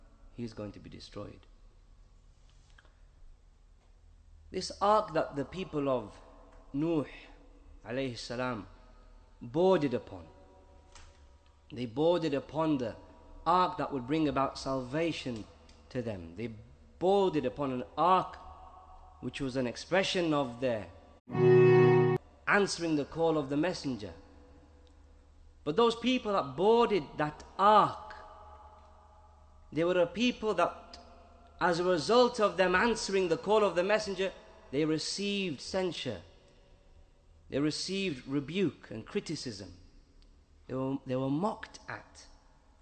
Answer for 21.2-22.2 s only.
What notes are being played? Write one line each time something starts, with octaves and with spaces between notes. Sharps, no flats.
B2 D#3 F#4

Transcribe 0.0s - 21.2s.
He is going to be destroyed. This ark that the people of Nuh alayhi salam boarded upon, they boarded upon the ark that would bring about salvation to them. They boarded upon an ark which was an expression of their